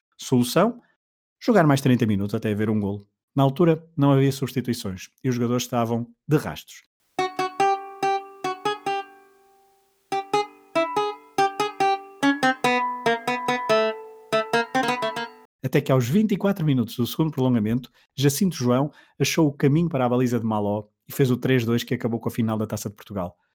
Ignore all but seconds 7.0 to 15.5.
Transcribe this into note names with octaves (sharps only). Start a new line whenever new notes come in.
F#4
F#4
G4
G4
F#4
G#4
G4
G4
G#4
E4
G#4
G4
G#4
G4
C#4
C4
B3
A#3
B3
B3
A3
A3
A#3
C4
A#3
B3
A3
A#3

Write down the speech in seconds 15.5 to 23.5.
até que aos 24 minutos do segundo prolongamento, Jacinto João achou o caminho para a baliza de Maló e fez o 3-2 que acabou com a final da Taça de Portugal.